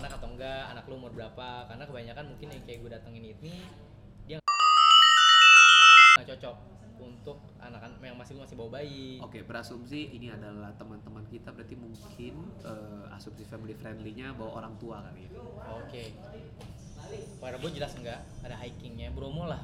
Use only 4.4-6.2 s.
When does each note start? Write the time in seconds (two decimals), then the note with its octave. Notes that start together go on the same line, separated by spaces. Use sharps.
4.48 D6
4.60 D#6
4.77 E6
4.91 F#7
5.02 A#6
5.17 F#6
5.29 A#6
5.42 E7
5.57 F6
5.69 G7
5.82 E6
5.97 C7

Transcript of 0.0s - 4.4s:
anak atau enggak, anak lu umur berapa. Karena kebanyakan mungkin yang kayak gue datengin ini, dia